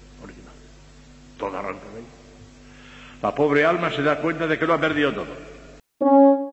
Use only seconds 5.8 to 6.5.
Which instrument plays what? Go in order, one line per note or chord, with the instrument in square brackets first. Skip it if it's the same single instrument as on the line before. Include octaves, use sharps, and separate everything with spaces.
[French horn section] C#4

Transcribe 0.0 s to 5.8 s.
original. Toda arranca La pobre alma se da cuenta de que lo ha perdido todo.